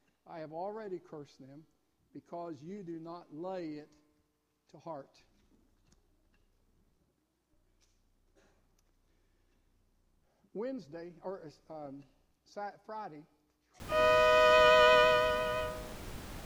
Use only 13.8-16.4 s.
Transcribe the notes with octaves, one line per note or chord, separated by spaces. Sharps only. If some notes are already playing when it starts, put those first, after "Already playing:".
B4 D#5